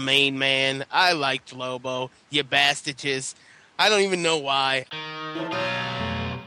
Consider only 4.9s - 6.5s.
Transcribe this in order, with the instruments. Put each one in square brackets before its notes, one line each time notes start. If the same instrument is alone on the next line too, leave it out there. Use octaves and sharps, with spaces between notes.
[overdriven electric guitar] D#3
[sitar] E2 A2 F3 [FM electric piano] E4
[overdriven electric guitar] B1 F4 [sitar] F#3 G3 [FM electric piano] D#6 G6
[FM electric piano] F2 A3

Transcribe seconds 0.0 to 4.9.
main man. I liked Lobo, you bastages. I don't even know why.